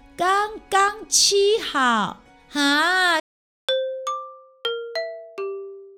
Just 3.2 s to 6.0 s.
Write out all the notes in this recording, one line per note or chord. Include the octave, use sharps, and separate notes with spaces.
C5
D6
A#4
E5
G4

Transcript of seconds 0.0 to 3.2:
刚刚漆好啊！